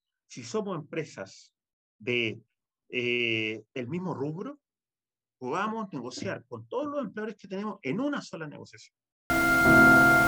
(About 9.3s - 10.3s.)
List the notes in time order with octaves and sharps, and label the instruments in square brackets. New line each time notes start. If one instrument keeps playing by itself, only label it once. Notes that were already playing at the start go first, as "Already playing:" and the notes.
Already playing: [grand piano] D2 C3 E3 [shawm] F5
[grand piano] D2 C3 E3